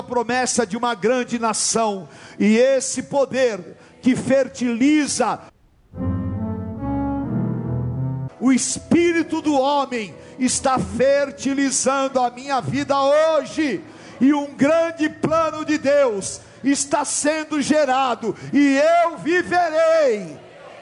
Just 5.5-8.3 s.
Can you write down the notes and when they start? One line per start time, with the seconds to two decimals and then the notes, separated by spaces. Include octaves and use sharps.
5.96 F#1 F2 G#2 G3 C4
6.36 F#2 A3
6.79 C#2 A#2 C#4
7.24 B2 D#3 E3 G3 A3 A#3
7.62 E2 B2 E3
7.93 C3